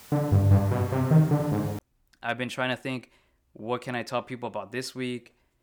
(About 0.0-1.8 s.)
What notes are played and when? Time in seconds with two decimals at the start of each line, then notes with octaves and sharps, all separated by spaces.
0.12 D3
0.32 G2
0.51 G2
0.71 B2
0.92 C3
1.11 D#3
1.31 D3
1.52 G#2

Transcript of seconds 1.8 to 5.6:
I've been trying to think what can I tell people about this week